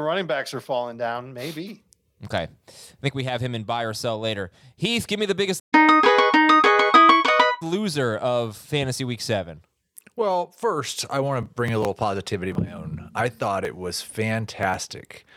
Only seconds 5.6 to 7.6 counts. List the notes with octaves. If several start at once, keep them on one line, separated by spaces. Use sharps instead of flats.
D#4
D#6
G#4 B4 D#5 C#6
C#6
D#4
D#6
G#4 B4 D#5 C#6
C#6
E4 D#6
C#6
B4 D#5 C#6
B5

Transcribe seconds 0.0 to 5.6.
running backs are falling down, maybe. Okay, I think we have him in buy or sell later. Heath, give me the biggest